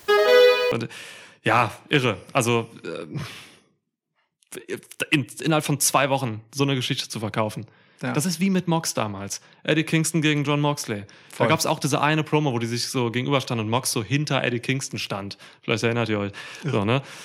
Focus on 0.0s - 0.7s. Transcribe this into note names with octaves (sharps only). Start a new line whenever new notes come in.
G#4
D#5
B4